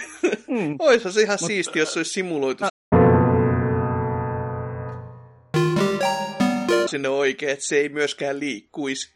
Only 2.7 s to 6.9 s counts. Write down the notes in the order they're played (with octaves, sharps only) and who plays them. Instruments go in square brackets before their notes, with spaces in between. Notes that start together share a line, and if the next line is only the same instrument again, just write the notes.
[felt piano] F#1 F2 B2 F4 A4 B4
[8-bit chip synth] D#3 F4
G3 G#3 G4
C#5 G5 A#5
G3 B3
F4 A#4 D5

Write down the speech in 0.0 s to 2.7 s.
mm, Oishan se ihan Mutta- siisti, jos se olisi simuloitu No.